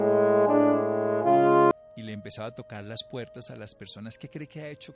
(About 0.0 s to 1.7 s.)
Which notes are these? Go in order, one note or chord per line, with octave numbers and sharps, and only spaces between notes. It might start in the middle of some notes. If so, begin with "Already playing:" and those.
Already playing: A2 G#3
A2 G#3 D4
C#3 G#3 F4